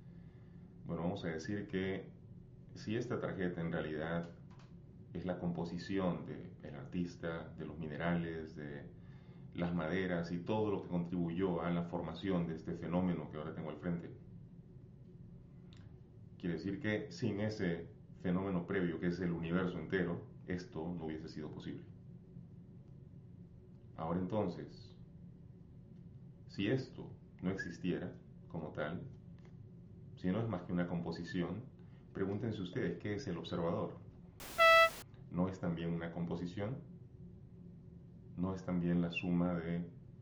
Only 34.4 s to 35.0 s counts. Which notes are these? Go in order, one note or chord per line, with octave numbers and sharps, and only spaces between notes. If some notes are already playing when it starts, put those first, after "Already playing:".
E5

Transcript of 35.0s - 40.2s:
no es también una composición, no es también la suma de